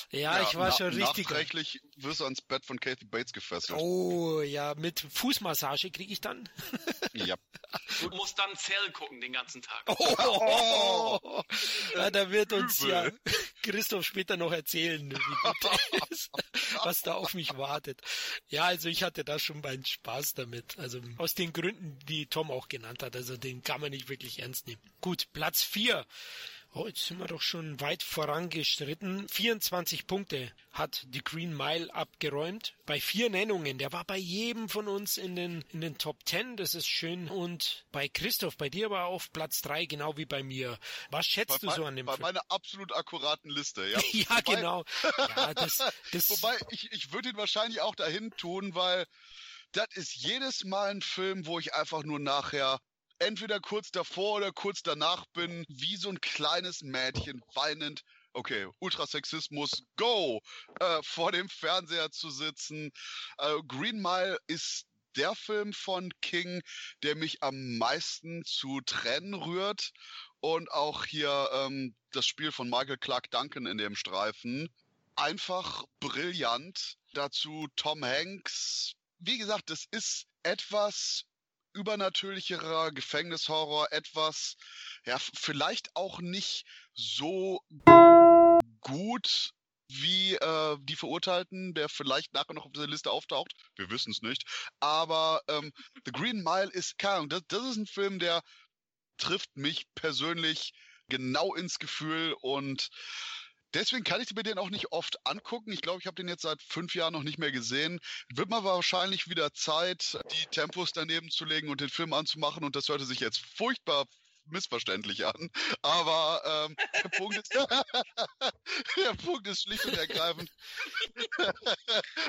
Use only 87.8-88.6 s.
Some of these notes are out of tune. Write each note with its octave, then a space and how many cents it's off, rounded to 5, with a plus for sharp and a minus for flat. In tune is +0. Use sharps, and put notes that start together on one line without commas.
E4 +45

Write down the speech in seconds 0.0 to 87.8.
Ja, ja ich war na, schon richtig. Nachträglich wirst du ans Bett von Kathy Bates gefesselt. Oh, ja, mit Fußmassage kriege ich dann. ja. Du musst dann Zell gucken den ganzen Tag. Oh, oh, oh. Ja, da wird uns Übel. ja Christoph später noch erzählen, ist, was da auf mich wartet. Ja, also ich hatte da schon meinen Spaß damit. Also aus den Gründen, die Tom auch genannt hat. Also den kann man nicht wirklich ernst nehmen. Gut, Platz vier. Oh, jetzt sind wir doch schon weit vorangestritten. 24 Punkte hat die Green Mile abgeräumt. Bei vier Nennungen. Der war bei jedem von uns in den, in den Top 10. Das ist schön. Und bei Christoph, bei dir war er auf Platz drei, genau wie bei mir. Was schätzt bei, du so an dem Bei meiner absolut akkuraten Liste, ja. ja, wobei, genau. Ja, das, das wobei, ich, ich würde ihn wahrscheinlich auch dahin tun, weil das ist jedes Mal ein Film, wo ich einfach nur nachher entweder kurz davor oder kurz danach bin, wie so ein kleines Mädchen weinend okay, Ultrasexismus, go, äh, vor dem Fernseher zu sitzen. Äh, Green Mile ist der Film von King, der mich am meisten zu Tränen rührt. Und auch hier ähm, das Spiel von Michael Clark Duncan in dem Streifen. Einfach brillant. Dazu Tom Hanks. Wie gesagt, das ist etwas übernatürlicherer Gefängnishorror, etwas, ja, vielleicht auch nicht so